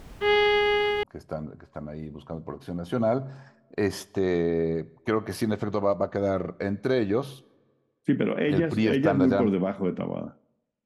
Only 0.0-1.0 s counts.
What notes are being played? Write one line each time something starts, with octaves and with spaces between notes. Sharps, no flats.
G#4